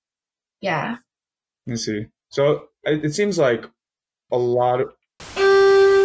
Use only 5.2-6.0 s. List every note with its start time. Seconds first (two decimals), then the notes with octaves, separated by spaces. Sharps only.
5.37 G4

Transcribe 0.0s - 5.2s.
yeah. I see. So it seems like a lot of,